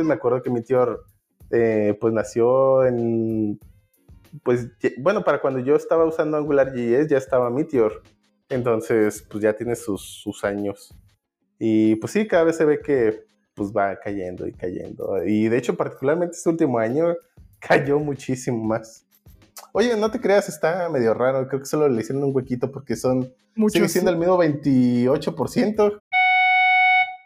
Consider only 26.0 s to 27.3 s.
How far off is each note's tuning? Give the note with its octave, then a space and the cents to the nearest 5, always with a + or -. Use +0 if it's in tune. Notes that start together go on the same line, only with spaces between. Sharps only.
F#5 +5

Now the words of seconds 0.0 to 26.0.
Me acuerdo que Meteor, eh, pues nació en. Pues bueno, para cuando yo estaba usando AngularJS ya estaba Meteor. Entonces, pues ya tiene sus, sus años. Y pues sí, cada vez se ve que pues va cayendo y cayendo. Y de hecho, particularmente este último año cayó muchísimo más. Oye, no te creas, está medio raro. Creo que solo le hicieron un huequito porque son. Muchos, sigue siendo el mismo 28%.